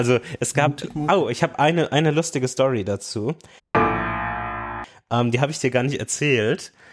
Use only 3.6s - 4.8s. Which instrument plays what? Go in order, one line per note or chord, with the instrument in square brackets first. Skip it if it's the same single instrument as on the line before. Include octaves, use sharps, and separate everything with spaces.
[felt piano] A#1 A2 A3 D6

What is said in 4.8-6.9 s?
Ähm, die habe ich dir gar nicht erzählt,